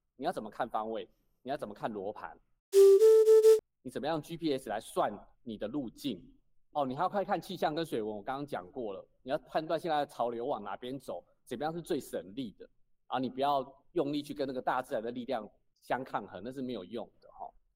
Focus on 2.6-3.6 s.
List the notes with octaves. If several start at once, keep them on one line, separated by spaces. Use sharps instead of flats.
G4
A4
A4
A4